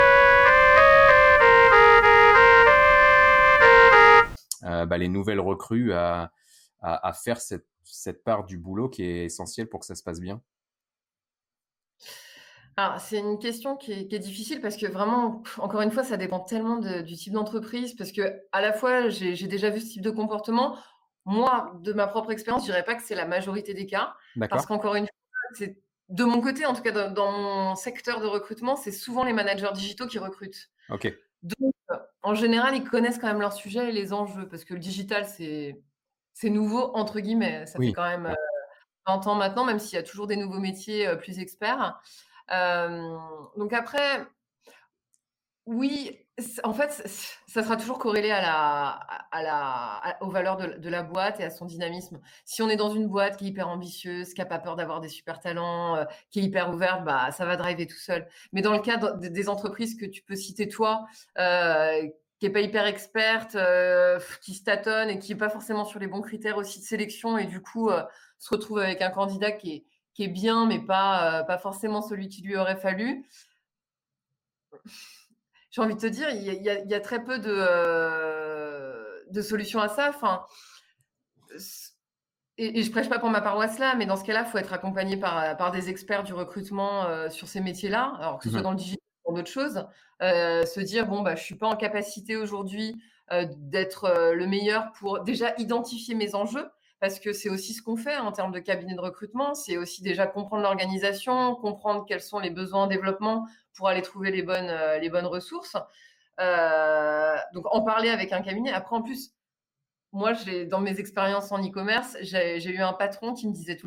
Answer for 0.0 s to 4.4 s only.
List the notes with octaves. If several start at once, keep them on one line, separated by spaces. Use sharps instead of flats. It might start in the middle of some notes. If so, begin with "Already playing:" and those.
Already playing: B4 C#5
C5 D5
C#5 D#5
C5 D5
A#4 C5
G#4 A#4
G#4 A#4
A#4 C5
C5 D5
A#4 C5
G#4 A#4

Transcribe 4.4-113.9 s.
bah, les nouvelles recrues à, à, à faire cette, cette part du boulot qui est essentielle pour que ça se passe bien? Alors, c'est une question qui est, qui est, difficile parce que vraiment, encore une fois, ça dépend tellement de, du type d'entreprise parce que à la fois, j'ai déjà vu ce type de comportement. Moi, de ma propre expérience, je dirais pas que c'est la majorité des cas parce qu'encore une fois, c'est de mon côté, en tout cas dans, dans mon secteur de recrutement, c'est souvent les managers digitaux qui recrutent. Ok. Donc, en général, ils connaissent quand même leur sujet et les enjeux parce que le digital, c'est c'est nouveau entre guillemets. Ça fait quand même euh, 20 ans maintenant, même s'il y a toujours des nouveaux métiers euh, plus experts. Euh, donc après, oui, en fait, ça sera toujours corrélé à la, à la, aux valeurs de, de, la boîte et à son dynamisme. Si on est dans une boîte qui est hyper ambitieuse, qui a pas peur d'avoir des super talents, euh, qui est hyper ouverte, bah ça va driver tout seul. Mais dans le cas des entreprises que tu peux citer toi, euh, qui est pas hyper experte, euh, qui se tâtonne et qui est pas forcément sur les bons critères aussi de sélection et du coup euh, se retrouve avec un candidat qui est qui est bien, mais pas, euh, pas forcément celui qui lui aurait fallu. J'ai envie de te dire, il y y a très peu de, euh, de solutions à ça. Enfin, et, et, je prêche pas pour ma paroisse là, mais dans ce cas-là, il faut être accompagné par, par des experts du recrutement euh, sur ces métiers-là, alors que ce soit dans le digital ou d'autres choses. Euh, se dire bon bah je suis pas en capacité aujourd'hui euh, d'être le meilleur pour déjà identifier mes enjeux parce que c'est aussi ce qu'on fait en termes de cabinet de recrutement, c'est aussi déjà comprendre l'organisation, comprendre quels sont les besoins en développement pour aller trouver les bonnes euh, les bonnes ressources. Euh, donc en parler avec un cabinet. Après en plus, moi j'ai dans mes expériences en e-commerce, j'ai eu un patron qui me disait tout